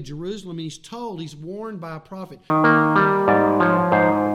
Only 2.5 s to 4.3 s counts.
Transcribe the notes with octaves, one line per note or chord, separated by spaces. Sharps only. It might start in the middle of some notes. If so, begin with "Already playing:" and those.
Already playing: D#3 D#5
A#3
G3
G#2 D5
F3 C#5
G#2 C5